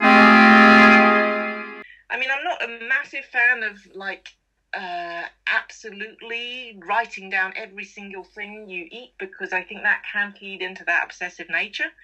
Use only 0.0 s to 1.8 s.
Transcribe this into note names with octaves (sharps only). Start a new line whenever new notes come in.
G#3 A3 C4 F4 G4 G#4